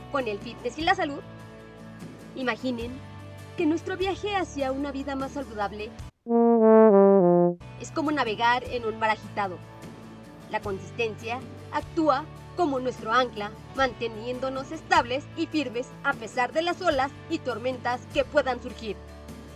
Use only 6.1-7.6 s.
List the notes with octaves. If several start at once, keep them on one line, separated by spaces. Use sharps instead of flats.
A#3
A3
G3
F3